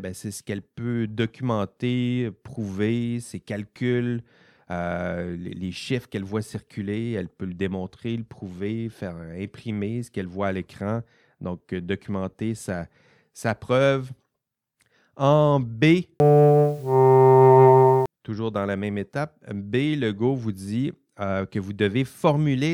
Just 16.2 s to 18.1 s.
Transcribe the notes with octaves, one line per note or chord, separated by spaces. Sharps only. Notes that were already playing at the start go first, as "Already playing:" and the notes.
Already playing: D3
C3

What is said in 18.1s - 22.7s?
toujours dans la même étape, B, le Go vous dit euh, que vous devez formuler